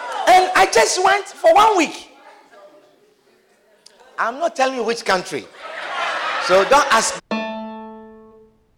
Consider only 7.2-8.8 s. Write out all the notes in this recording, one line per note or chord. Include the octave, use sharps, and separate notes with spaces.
A3